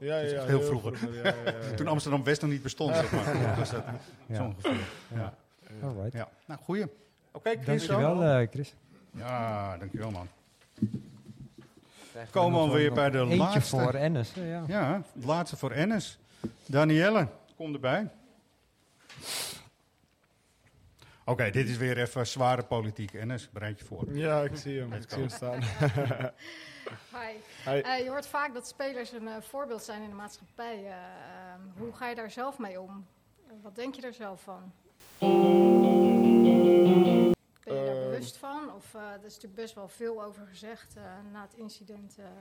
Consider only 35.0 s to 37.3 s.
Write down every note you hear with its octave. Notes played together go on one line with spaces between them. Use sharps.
F3 G3
F3
A#2
F3
A#2
A#2
F3
F3
F3 F#3
A#2 F3